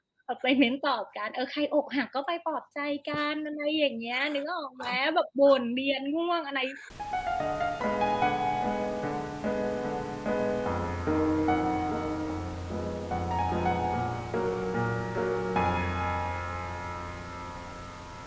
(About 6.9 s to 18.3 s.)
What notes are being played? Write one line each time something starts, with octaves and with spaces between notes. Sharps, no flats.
G#5
F#5
F5
D3 D#5
F5
G#3 B3 B5
G#5
D3 F#5
G#3 B3
D3
G#3 B3
D3
G#3 B3
F2
D#3 A#3
F2 F#5
D#3 A#3
F2
F3 G#3 B3
F2 F#5
A#5
G#5
F3 G#3 B3
F#5
A#2
F#3 A#3
A#2
F#3 A#3
F2 G#5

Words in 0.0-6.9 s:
แบบไปเม้นตอบกัน เออใครอกหักก็ไปปลอบใจกันอะไรอย่างเงี้ย นึกออกไหมแบบบ่นเรียนง่วงอะไร